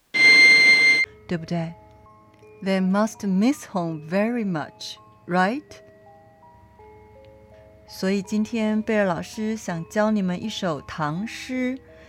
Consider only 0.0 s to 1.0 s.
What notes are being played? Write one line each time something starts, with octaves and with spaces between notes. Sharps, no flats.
C7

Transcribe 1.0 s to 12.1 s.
对不对？They must miss home very much, right？所以今天贝尔老师想教你们一首唐诗《